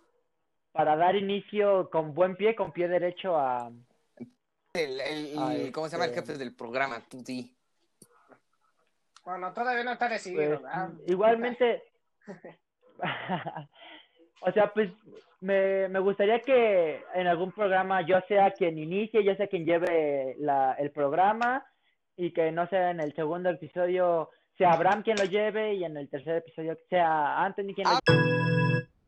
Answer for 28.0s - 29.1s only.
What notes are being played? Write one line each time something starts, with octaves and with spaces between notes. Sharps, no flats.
B2 D3 E3 B4 G#6 E7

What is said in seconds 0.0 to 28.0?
para dar inicio con buen pie, con pie derecho a, el, ¿Cómo se llama el este jefe del programa? Tuti. Bueno, todavía no está decidido. Pues, igualmente. o sea, pues me, me, gustaría que en algún programa yo sea quien inicie, yo sea quien lleve la, el programa y que no sea en el segundo episodio sea Abraham quien lo lleve y en el tercer episodio sea Anthony quien lo ah,